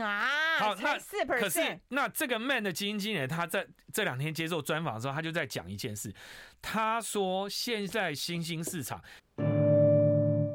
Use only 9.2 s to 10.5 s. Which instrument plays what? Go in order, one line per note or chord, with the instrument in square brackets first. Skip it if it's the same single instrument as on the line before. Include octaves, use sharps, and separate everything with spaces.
[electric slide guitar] A2 D3 D#3 [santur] D5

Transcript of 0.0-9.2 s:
啊，好，那四 percent。可是那这个 Man 的基金经理，他在这两天接受专访的时候，他就在讲一件事。他说，现在新兴市场